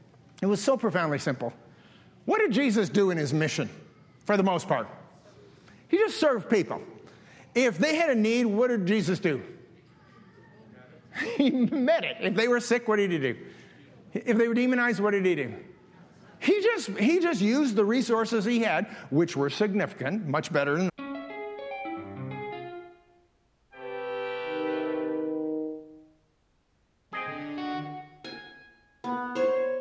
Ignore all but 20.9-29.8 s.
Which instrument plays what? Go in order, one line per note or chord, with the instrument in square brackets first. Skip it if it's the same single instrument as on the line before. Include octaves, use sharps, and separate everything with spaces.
[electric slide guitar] C#4
E5
G#4
C#5
G5
E4
G2
C3
G#4
F4
[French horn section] C3 B4 [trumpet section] A3 G4 G5
[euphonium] D#3
[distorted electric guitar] C4 [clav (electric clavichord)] G#4 D#5 G5
[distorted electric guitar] D3
[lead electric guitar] F#4
[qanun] G#5
B3
C5 C#5